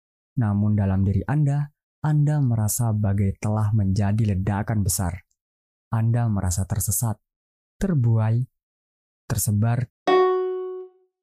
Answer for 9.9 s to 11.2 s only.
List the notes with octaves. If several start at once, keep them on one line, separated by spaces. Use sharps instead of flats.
F#4